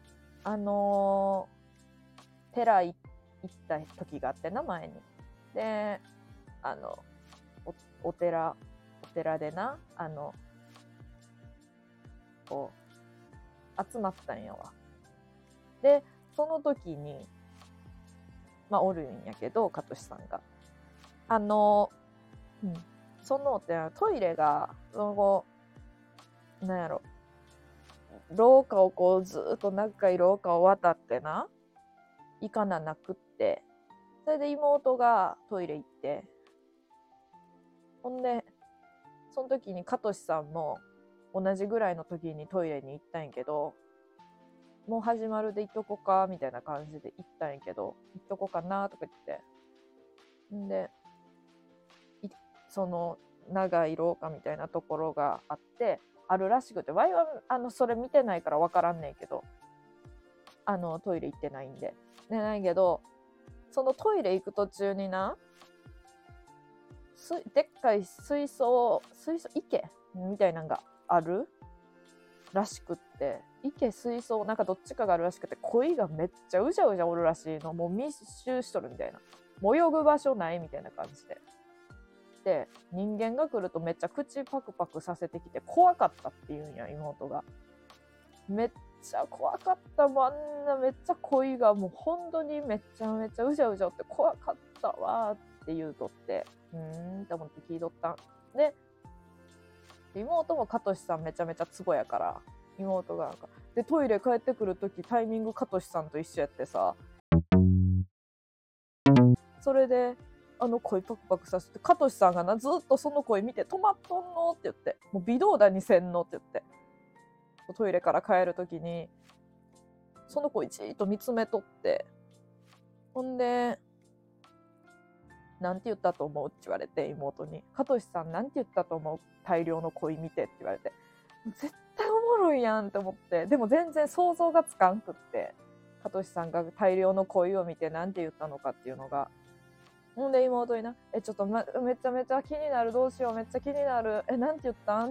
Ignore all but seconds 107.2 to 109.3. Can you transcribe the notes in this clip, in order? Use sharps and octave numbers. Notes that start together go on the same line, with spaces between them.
E2
F#2
C#3
B2